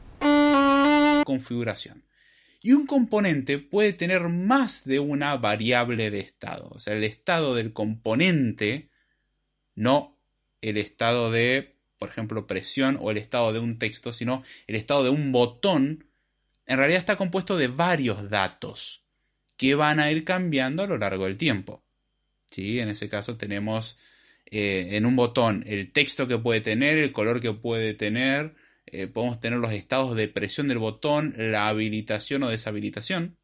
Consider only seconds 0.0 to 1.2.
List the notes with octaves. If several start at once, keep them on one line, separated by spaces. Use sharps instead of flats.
D4
C#4
D4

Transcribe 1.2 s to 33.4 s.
configuración. Y un componente puede tener más de una variable de estado. O sea, el estado del componente, no el estado de, por ejemplo, presión o el estado de un texto, sino el estado de un botón, en realidad está compuesto de varios datos que van a ir cambiando a lo largo del tiempo. ¿sí? En ese caso tenemos eh, en un botón el texto que puede tener, el color que puede tener, eh, podemos tener los estados de presión del botón, la habilitación o deshabilitación.